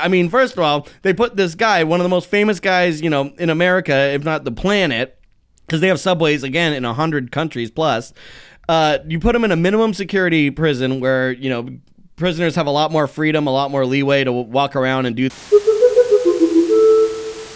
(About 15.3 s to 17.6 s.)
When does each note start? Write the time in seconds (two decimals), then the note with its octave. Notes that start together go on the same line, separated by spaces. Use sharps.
15.52 G#4
15.66 A4
15.81 B4
15.96 B4
16.11 G#4
16.25 F4
16.40 E4
16.54 E4
16.69 A4